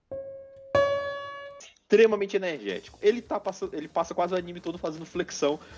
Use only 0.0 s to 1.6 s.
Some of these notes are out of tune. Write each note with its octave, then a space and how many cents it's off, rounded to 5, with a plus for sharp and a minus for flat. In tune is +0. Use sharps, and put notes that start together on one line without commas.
C#5 -40
C#5 +25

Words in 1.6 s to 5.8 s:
extremamente energético. Ele tá passando, ele passa quase o anime todo fazendo flexão